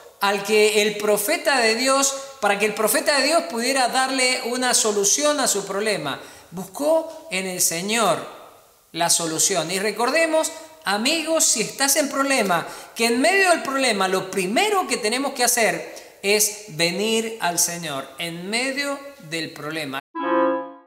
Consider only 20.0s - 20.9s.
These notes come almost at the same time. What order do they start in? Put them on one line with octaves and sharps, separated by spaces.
E4 C#4 F3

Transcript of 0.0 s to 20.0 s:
al que el profeta de Dios, para que el profeta de Dios pudiera darle una solución a su problema. Buscó en el Señor la solución. Y recordemos amigos, si estás en problema, que en medio del problema lo primero que tenemos que hacer es venir al Señor en medio del problema.